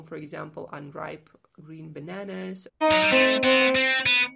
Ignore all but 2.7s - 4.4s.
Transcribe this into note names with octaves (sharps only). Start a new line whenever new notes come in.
D#4
F#3
G3
A3 C4
B3 C4
C4
B3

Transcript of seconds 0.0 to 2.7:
for example, unripe green bananas,